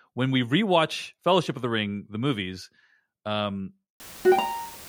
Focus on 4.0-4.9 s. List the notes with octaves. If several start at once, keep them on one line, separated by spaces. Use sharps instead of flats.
F#4
G5
A#5